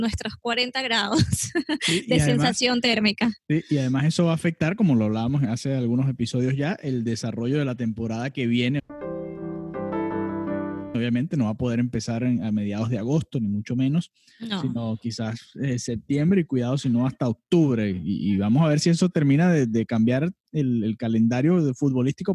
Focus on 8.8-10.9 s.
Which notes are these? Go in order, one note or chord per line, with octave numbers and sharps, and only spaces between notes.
D4
E2 E3 G3 G4 C5
E2 E3 G3
G2 E3 G3 G4 C5
E4 A4
G2 E3 G3 E4 A4
E4
G2 E3 G3 D4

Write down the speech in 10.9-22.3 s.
Obviamente no va a poder empezar en- a mediados de agosto, ni mucho menos, No. sino quizás eh, septiembre y cuidado si no hasta octubre. Y, y vamos a ver si eso termina de, de cambiar el, el calendario futbolístico